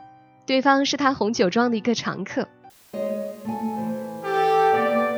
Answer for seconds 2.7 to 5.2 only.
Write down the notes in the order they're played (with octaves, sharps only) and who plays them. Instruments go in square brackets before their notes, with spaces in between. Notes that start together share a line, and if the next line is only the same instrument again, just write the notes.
[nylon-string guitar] G#3 C#5 D#5
A3 G#5
E3 C5
[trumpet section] G4 A4
[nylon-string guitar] A#3 B3 [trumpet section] D5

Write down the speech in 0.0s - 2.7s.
对方是他红酒庄的一个常客。